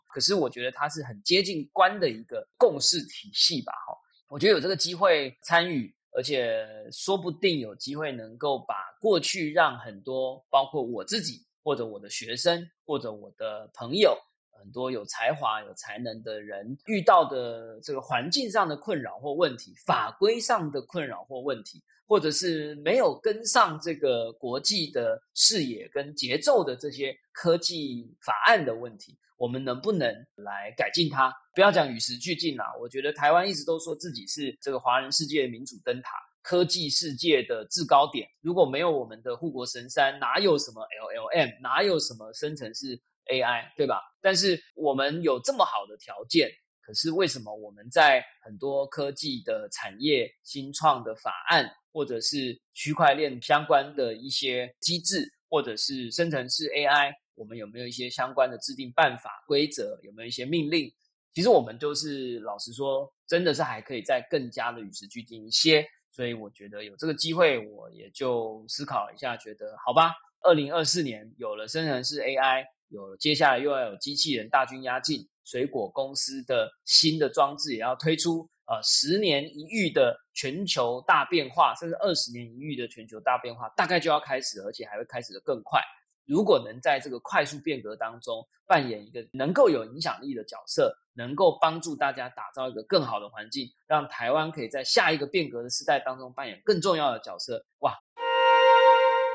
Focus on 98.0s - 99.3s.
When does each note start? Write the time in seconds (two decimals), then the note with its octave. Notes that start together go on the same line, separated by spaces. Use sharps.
98.22 A#4 C5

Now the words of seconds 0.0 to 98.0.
可是我觉得他是很接近官的一个共识体系吧哈。我觉得有这个机会参与，而且说不定有机会能够把过去让很多包括我自己。或者我的学生，或者我的朋友，很多有才华、有才能的人遇到的这个环境上的困扰或问题，法规上的困扰或问题，或者是没有跟上这个国际的视野跟节奏的这些科技法案的问题，我们能不能来改进它？不要讲与时俱进啦，我觉得台湾一直都说自己是这个华人世界的民主灯塔。科技世界的制高点，如果没有我们的护国神山，哪有什么 LLM，哪有什么生成式 AI，对吧？但是我们有这么好的条件，可是为什么我们在很多科技的产业新创的法案，或者是区块链相关的一些机制，或者是生成式 AI，我们有没有一些相关的制定办法规则？有没有一些命令？其实我们就是老实说，真的是还可以再更加的与时俱进一些。所以我觉得有这个机会，我也就思考一下，觉得好吧。二零二四年有了生成式 AI，有了接下来又要有机器人大军压境，水果公司的新的装置也要推出。呃，十年一遇的全球大变化，甚至二十年一遇的全球大变化，大概就要开始，而且还会开始的更快。如果能在这个快速变革当中扮演一个能够有影响力的角色，能够帮助大家打造一个更好的环境，让台湾可以在下一个变革的时代当中扮演更重要的角色，哇！